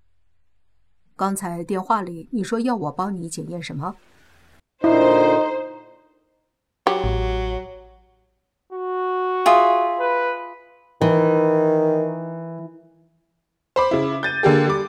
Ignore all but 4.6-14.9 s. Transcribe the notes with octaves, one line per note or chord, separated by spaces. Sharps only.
A#2 D3 D#4 E4 C5
F#3 G4
A1
F#4
F4 G#4 E5
B4
D#3 E3
C5 B5 D6
C#3 E4
G6 A6 D#7
D3 A#3 G4 G#4
G3 D6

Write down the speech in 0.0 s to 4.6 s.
刚才电话里你说要我帮你检验什么？